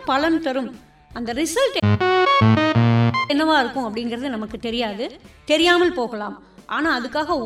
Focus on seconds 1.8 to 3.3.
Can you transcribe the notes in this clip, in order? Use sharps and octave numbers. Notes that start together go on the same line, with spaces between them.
G#2
F#4
C#5
A2
D#4
A#2
C6